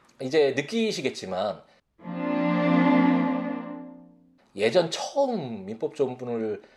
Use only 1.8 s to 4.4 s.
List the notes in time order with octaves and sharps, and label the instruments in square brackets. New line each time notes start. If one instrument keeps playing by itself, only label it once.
[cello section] F3 A#3 C4 D4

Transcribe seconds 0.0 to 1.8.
이제 느끼시겠지만